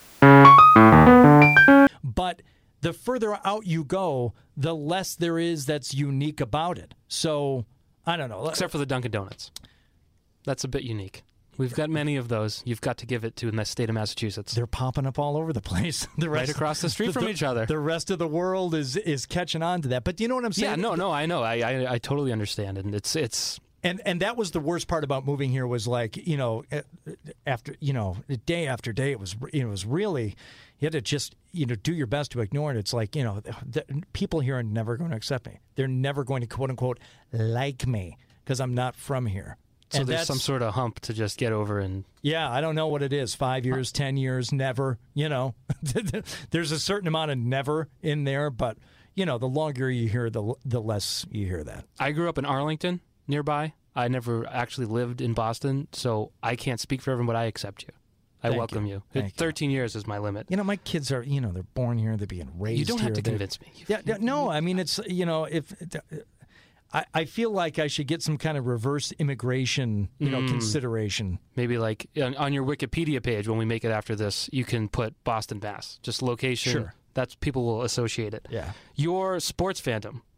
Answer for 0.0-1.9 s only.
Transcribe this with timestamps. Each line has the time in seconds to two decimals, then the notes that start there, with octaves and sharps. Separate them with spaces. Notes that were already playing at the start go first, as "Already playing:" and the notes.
0.22 C#3
0.45 C#6
0.58 D#6
0.76 A2
0.92 D#2
1.06 B3
1.24 D3
1.42 D7
1.57 G6
1.68 C#4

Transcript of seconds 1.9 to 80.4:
But the further out you go, the less there is that's unique about it. So I don't know. except for the Dunkin' Donuts. That's a bit unique. We've got many of those. You've got to give it to in the state of Massachusetts. they're popping up all over the place. The Right across the street from each other. The rest of the world is is catching on to that. But do you know what I'm saying? yeah, no, no, I know. I, I I totally understand, and it's it's and and that was the worst part about moving here was like you know eh, after you know day after day it was it was really you had to just you know do your best to ignore it. It's like you know the, people here are never going to accept me. They're never going to quote unquote like me because i'm not from here. So And there's some sort of hump to just get over, and yeah i don't know what it is. Five years ten years never you know. There's a certain amount of never in there but you know the longer you hear the the less you hear that. I grew up in Arlington, nearby. I never actually lived in Boston, so I can't speak for everyone, but I accept you. I Thank welcome you. you. Thank you. 13 years is my limit. You know, my kids are, you know, they're born here, they're being raised You don't have here, to convince me. Yeah, yeah, no, I mean, it's, you know, if I, I feel like I should get some kind of reverse immigration, you Mm. know, consideration. Maybe like on, on your Wikipedia page when we make it after this, you can put Boston Bass, just location. Sure. That's people will associate it. Yeah. Your sports fandom.